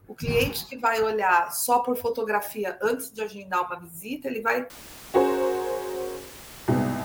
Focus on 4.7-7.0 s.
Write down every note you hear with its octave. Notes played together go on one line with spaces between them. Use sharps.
C#4 F#4 G#4 A#4 C5
C2 G#2 B2 B3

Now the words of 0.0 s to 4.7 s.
O cliente que vai olhar só por fotografia antes de agendar uma visita, ele vai,